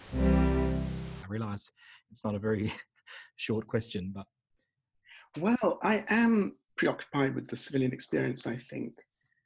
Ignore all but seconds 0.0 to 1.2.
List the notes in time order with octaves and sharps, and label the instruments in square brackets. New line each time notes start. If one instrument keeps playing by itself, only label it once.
[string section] C2 C3 E3 G3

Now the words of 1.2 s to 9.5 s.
I realize it's not a very short question, but. Well, I am preoccupied with the civilian experience, I think.